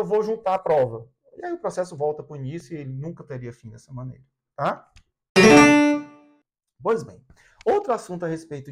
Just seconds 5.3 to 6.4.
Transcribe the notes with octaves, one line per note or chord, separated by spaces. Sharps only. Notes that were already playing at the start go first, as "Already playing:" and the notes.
F#3
A3
D3
D4